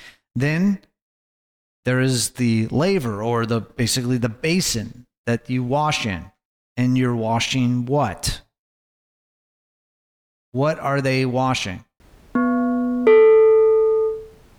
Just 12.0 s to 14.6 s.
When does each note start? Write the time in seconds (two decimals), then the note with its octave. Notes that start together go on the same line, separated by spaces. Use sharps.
12.35 B3
13.07 A4